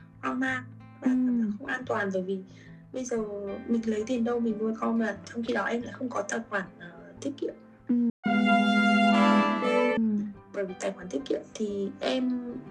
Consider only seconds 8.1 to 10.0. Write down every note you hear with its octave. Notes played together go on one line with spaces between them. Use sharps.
G3 G#3 B3 F5
D4 E4
B3 A4 B4 D5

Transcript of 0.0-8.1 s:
hoang mang và giác không an toàn. Bởi vì bây giờ mình lấy tiền đâu mình nuôi con mà trong khi đó em lại không có tài khoản uh, tiết kiệm.